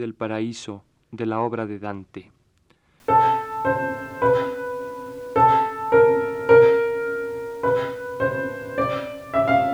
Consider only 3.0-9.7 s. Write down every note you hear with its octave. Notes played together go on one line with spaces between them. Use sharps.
A4
C5
B4
A4
A#4
A#4
B4
C5
D5
E5
F5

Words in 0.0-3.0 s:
del paraíso de la obra de Dante.